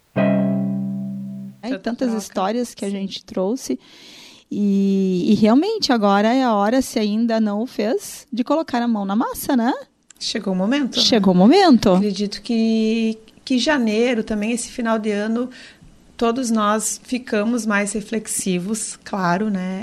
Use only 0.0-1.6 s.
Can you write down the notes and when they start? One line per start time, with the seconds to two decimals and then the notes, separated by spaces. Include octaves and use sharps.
0.16 C3 G3 C#4 C5 D#5 E5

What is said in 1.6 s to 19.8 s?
Tanta e tantas troca. histórias que a gente trouxe. E, e realmente agora é a hora, se ainda não o fez, de colocar a mão na massa, né? Chegou o momento. né? Chegou o momento. Acredito que, que janeiro também, esse final de ano, todos nós ficamos mais reflexivos, claro, né?